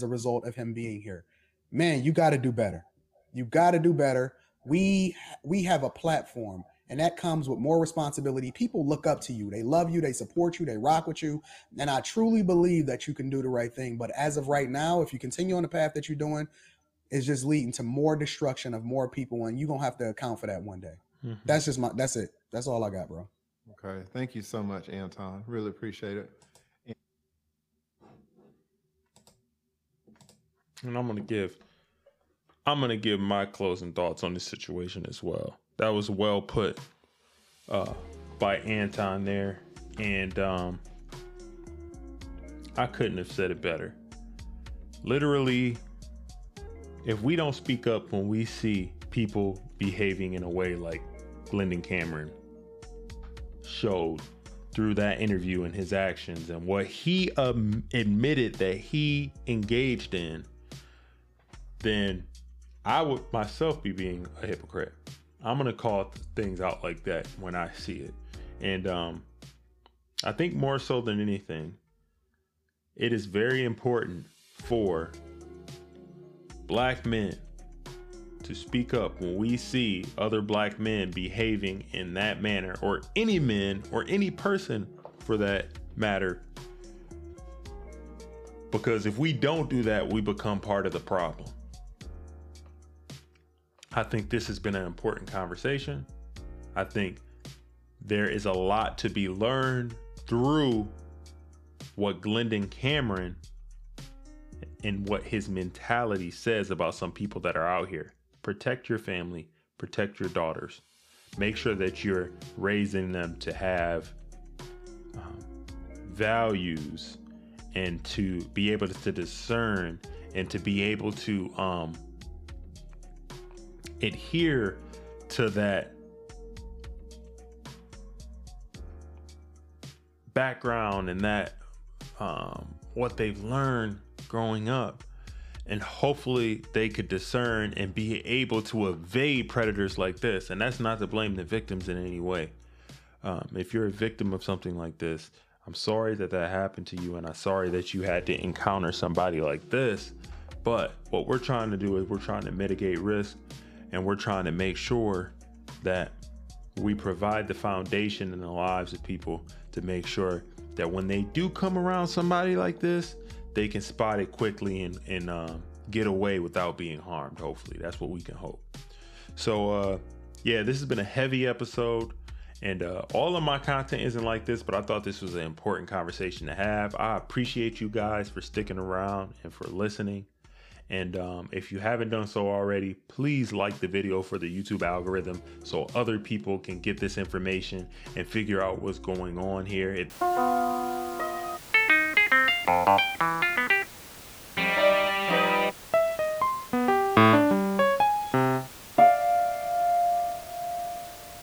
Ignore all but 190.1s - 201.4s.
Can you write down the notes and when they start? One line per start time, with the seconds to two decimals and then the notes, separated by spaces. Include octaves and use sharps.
190.21 F4
190.37 B3
191.19 D#5
191.74 A4
191.90 D#4
192.17 G#4
192.32 C4
192.48 F5
192.68 F2
192.87 G2
192.98 G5
193.21 E3
193.42 F4
193.57 B3
193.70 G4
194.58 F2 G3
194.76 D#4 D5 E5
195.28 F3 D#4 B4
195.94 E5
196.19 D#5
196.41 C6
196.73 B3
196.88 G4
197.17 A2
197.33 D4
197.51 G3
197.79 C#5
198.00 G#5
198.34 C3
198.98 D5 E5 F5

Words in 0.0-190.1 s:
a result of him being here. Man, you got to do better. You got to do better. We we have a platform and that comes with more responsibility. People look up to you. They love you, they support you, they rock with you, and I truly believe that you can do the right thing. But as of right now, if you continue on the path that you're doing, it's just leading to more destruction of more people and you're going to have to account for that one day. Mhm. That's just my that's it. That's all I got, bro. Okay, thank you so much, Anton. Really appreciate it. and I'm gonna give I'm gonna give my closing thoughts on this situation as well. That was well put uh, by Anton there, and um, I couldn't have said it better. Literally, if we don't speak up when we see people behaving in a way like Glendon Cameron showed through that interview and his actions and what he um, admitted that he engaged in, then I would myself be being a hypocrite. I'm gonna call th- things out like that when I see it, and um, I think more so than anything, it is very important for black men to speak up when we see other black men behaving in that manner, or any men, or any person for that matter. Because if we don't do that, we become part of the problem. I think this has been an important conversation. I think there is a lot to be learned through what Glendon Cameron and what his mentality says about some people that are out here. Protect your family, protect your daughters. Make sure that you're raising them to have um, values and to be able to discern and to be able to um, adhere to that background and that um, what they've learned growing up and hopefully they could discern and be able to evade predators like this. And that's not to blame the victims in any way. Um, if you're a victim of something like this i'm sorry that that happened to you and i'm sorry that you had to encounter somebody like this. But what we're trying to do is we're trying to mitigate risk and we're trying to make sure that we provide the foundation in the lives of people to make sure that when they do come around somebody like this, they can spot it quickly and, and uh, get away without being harmed. Hopefully, that's what we can hope. So, uh, yeah, this has been a heavy episode. And uh, all of my content isn't like this, but I thought this was an important conversation to have. I appreciate you guys for sticking around and for listening. And um, if you haven't done so already, please like the video for the YouTube algorithm so other people can get this information and figure out what's going on here. If